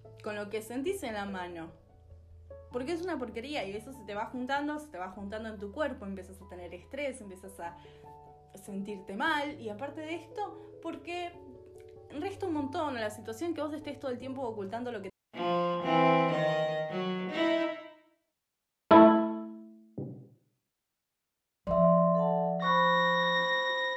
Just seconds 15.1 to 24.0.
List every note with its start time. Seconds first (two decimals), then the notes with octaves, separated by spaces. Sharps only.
15.35 F3
15.83 E3 C4
16.30 D#3 D#5
16.89 F#3
17.30 D#4 E4
18.91 A3 E4 A4
21.67 F3 D5 E5 C6
22.15 A4 F#5 A5
22.62 C5 B5 C#6 F#6 A#6